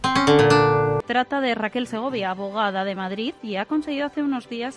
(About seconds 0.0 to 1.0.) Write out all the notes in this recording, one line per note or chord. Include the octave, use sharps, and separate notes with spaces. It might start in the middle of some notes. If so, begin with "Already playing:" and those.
C4
C#4
D3
A#2
D4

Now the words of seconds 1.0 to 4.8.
trata de Raquel Segovia, abogada de Madrid, y ha conseguido hace unos días